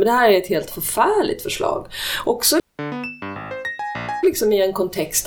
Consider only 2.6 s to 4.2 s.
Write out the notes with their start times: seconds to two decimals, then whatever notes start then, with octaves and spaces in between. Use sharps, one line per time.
2.79 D3
2.92 B3
3.04 E7
3.22 G2
3.36 G#1
3.51 C5
3.65 A#6
3.79 G#5
3.95 A#1
4.09 G#5